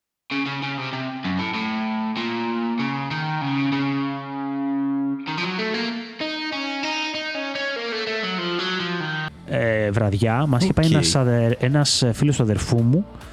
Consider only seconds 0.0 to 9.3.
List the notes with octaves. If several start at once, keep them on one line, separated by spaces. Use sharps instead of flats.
C#3
C#3
C#3
C3
C3
F#2
A2
A2
A#2
C#3
D#3
C#3
C#3
D#3
F3
F#3
A3
A#3
D#4
C#4
D#4
D#4
C#4
C#4
A#3
A3
A3
F#3
F3
F#3
F3
D#3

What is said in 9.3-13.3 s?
ε, βραδιά. Μας είχε πάει Οκ. ένας, αδερ, ένας φίλος του αδερφού μου.